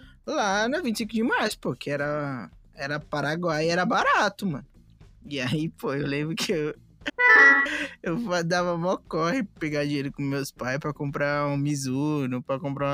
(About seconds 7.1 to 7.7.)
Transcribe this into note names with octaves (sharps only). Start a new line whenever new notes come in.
B4
A4
C#4